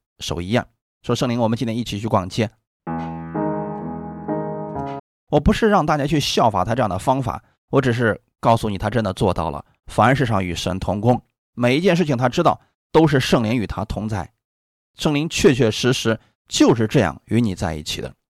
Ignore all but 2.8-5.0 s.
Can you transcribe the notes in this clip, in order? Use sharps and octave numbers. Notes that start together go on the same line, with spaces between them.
E2
D#3 G#3 D#4
E2
D#3 G#3 D#4
C#3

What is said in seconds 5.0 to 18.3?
我不是让大家去效法他这样的方法。我只是告诉你，他真的做到了。凡事上与神同工，每一件事情他知道都是圣灵与他同在，圣灵确确实实就是这样与你在一起的。